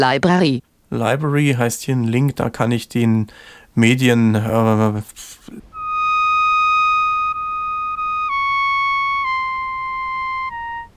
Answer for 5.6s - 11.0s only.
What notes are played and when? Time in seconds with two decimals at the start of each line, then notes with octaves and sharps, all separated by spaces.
5.75 D#6
7.34 D#6
7.97 D#6
8.29 C#6
9.25 C6
10.51 A#5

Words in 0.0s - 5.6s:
Library. Library heißt hier ein Link, da kann ich den Medien, äh,